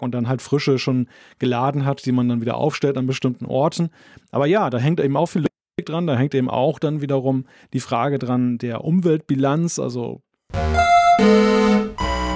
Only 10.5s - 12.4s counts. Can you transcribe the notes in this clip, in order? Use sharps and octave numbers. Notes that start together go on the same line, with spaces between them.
D#2
F5 E6
G#3 B3 A4
B1 B5